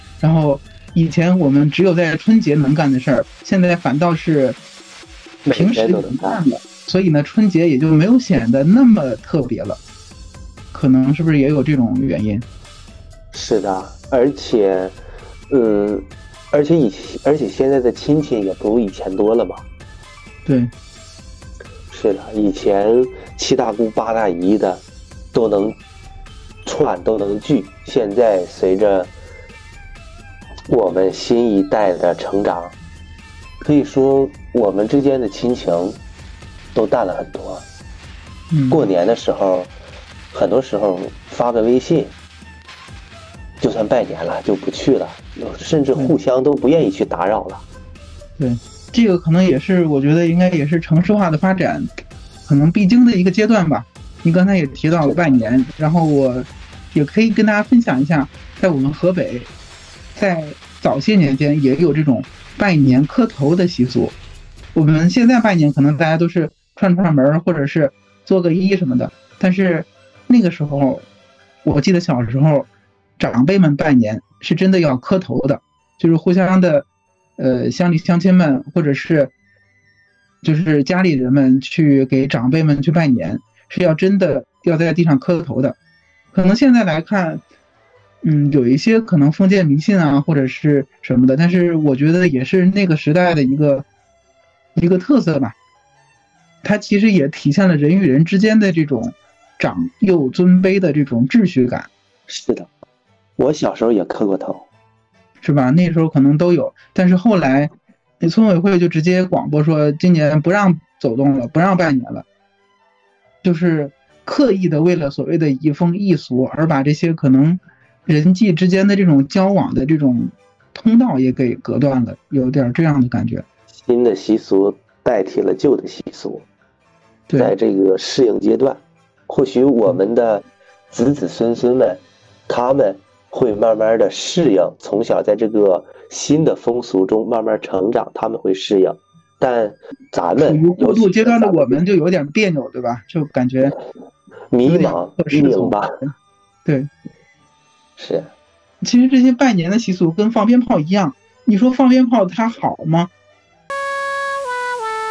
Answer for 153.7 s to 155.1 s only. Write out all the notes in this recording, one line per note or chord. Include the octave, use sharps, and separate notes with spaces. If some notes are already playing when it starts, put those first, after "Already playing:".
Already playing: C#5
B4
A4